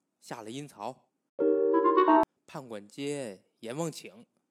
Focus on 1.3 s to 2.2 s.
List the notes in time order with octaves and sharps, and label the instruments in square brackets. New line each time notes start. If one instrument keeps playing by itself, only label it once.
[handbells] D#4 G4 A#4 C#5
[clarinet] E4
F4
F#4
[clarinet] D#4 [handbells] E5 A5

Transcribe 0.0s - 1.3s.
下了阴曹，